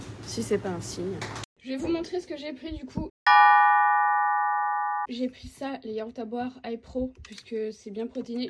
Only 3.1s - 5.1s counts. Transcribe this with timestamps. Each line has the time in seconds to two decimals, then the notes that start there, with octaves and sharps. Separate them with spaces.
3.27 G#5 B5 D6 F#6 A6 A#6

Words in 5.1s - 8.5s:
J'ai pris ça, les yaourts à boire iPro, puisque c'est bien protéiné.